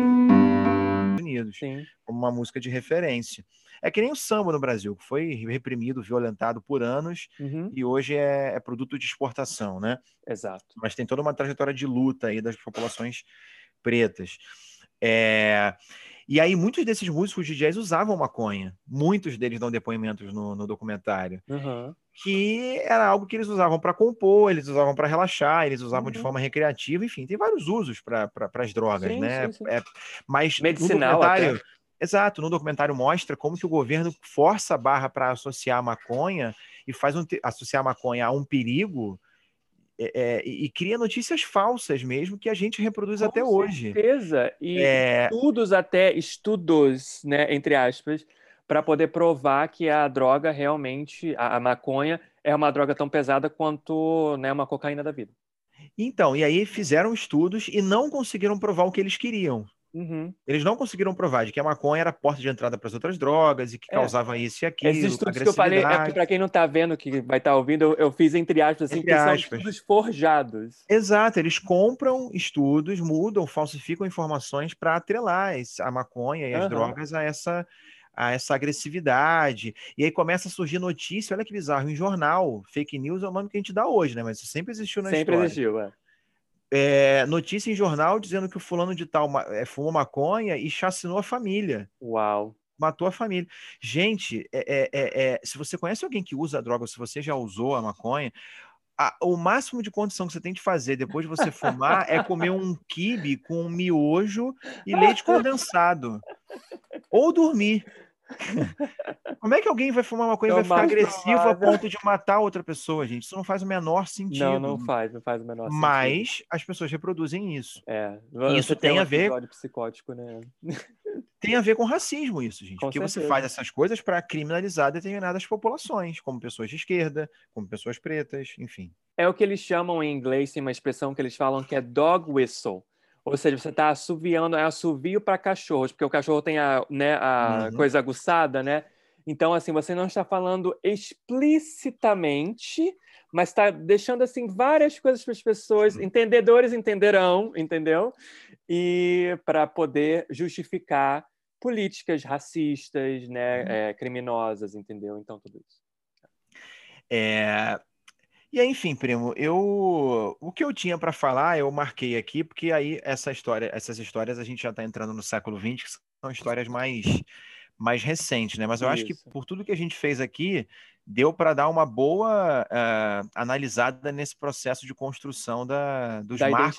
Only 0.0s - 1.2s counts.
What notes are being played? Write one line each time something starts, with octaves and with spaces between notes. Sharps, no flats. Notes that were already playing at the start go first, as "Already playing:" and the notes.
Already playing: B3
G2
G2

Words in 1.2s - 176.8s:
Unidos, Sim. como uma música de referência. É que nem o samba no Brasil, que foi reprimido, violentado por anos, uhum. e hoje é, é produto de exportação, né? Exato. Mas tem toda uma trajetória de luta aí das populações pretas. É... E aí, muitos desses músicos de jazz usavam maconha. Muitos deles dão depoimentos no, no documentário. Uhum. Que era algo que eles usavam para compor, eles usavam para relaxar, eles usavam uhum. de forma recreativa, enfim, tem vários usos para pra, as drogas, sim, né? Sim, sim. É, mas Medicinal no. Exato, no documentário mostra como que o governo força a barra para associar a maconha e faz um, associar a maconha a um perigo é, é, e cria notícias falsas mesmo que a gente reproduz Com até hoje. Com certeza. E é... estudos até, estudos, né, entre aspas, para poder provar que a droga realmente, a, a, maconha, é uma droga tão pesada quanto né, uma cocaína da vida. Então, e aí fizeram estudos e não conseguiram provar o que eles queriam. Uhum. Eles não conseguiram provar de que a maconha era a porta de entrada para as outras drogas e que é. causava isso e aquilo. Esses estudos que eu falei, é para quem não está vendo, que vai estar tá ouvindo, eu, eu, fiz entre aspas, assim, entre aspas. são estudos forjados. Exato, eles compram estudos, mudam, falsificam informações para atrelar a maconha e as uhum. drogas a essa, a essa agressividade. E aí começa a surgir notícia, olha que bizarro, em jornal, fake news é o nome que a gente dá hoje, né? Mas isso sempre existiu na sempre história. Sempre existiu, é é, notícia em jornal dizendo que o fulano de tal é, fumou maconha e chacinou a família. Uau. Matou a família. Gente, é, é, é, é se você conhece alguém que usa droga, se você já usou a maconha, a, o máximo de condição que você tem de fazer depois de você fumar é comer um quibe com miojo e leite condensado. Ou dormir. Como é que alguém vai fumar uma coisa e vai ficar agressivo a ponto de matar outra pessoa, gente? Isso não faz o menor sentido. Não, não faz, não faz o menor sentido. Mas as pessoas reproduzem isso. É. Isso tem, tem um a ver. psicótico, né? Tem a ver com racismo, isso, gente. Com porque certeza. você faz essas coisas para criminalizar determinadas populações, como pessoas de esquerda, como pessoas pretas, enfim. É o que eles chamam em inglês, tem uma expressão que eles falam que é dog whistle ou seja, você está assoviando, é assovio para cachorros, porque o cachorro tem a, né, a uhum. coisa aguçada, né? Então, assim, você não está falando explicitamente, mas está deixando, assim, várias coisas para as pessoas, entendedores entenderão, entendeu? E para poder justificar políticas racistas, né, uhum. é, criminosas, entendeu? Então, tudo isso. É, E aí, enfim, primo, eu o que eu tinha para falar, eu marquei aqui, porque aí essa história, essas histórias a gente já está entrando no século XX, que são histórias mais mais recentes, né? Mas eu Isso. acho que por tudo que a gente fez aqui, deu para dar uma boa uh, analisada nesse processo de construção da, dos da marcos